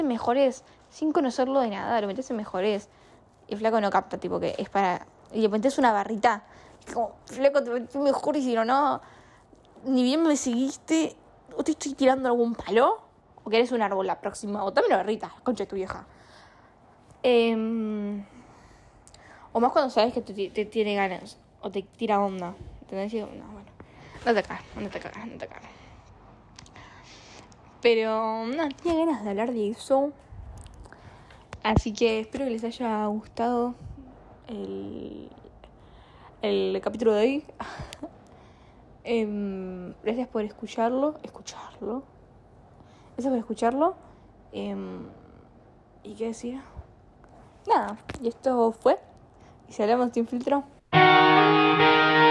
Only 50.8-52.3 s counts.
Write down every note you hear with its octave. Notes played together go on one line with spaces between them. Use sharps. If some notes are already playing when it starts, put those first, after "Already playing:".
D#3 F#4
G#4
D#3 A#4